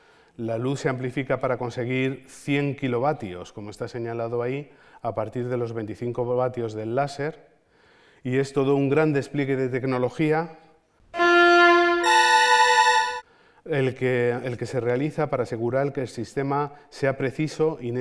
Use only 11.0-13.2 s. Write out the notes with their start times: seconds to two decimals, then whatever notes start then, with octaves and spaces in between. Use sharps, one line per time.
11.16 F4
12.04 B4 A5 A#6